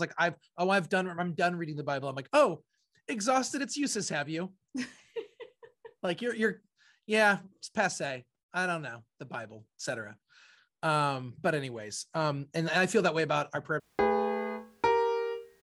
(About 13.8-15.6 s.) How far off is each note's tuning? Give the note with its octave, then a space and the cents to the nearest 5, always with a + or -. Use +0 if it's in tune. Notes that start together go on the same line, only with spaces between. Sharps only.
A3 +0 G#4 -35 B4 +0
G4 +0 A#4 +0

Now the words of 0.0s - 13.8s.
like, I've oh, I've done, I'm done reading the Bible, I'm like, oh, exhausted its uses, have you? like you're you're yeah, it's passe. I don't know, the Bible, etc. Um, but anyways, um, and I feel that way about our prayer